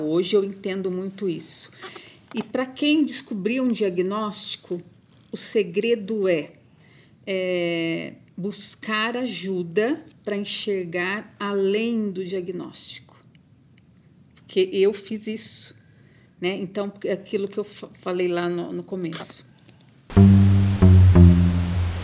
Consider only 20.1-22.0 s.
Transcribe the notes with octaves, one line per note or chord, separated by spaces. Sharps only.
G2
F#2
F2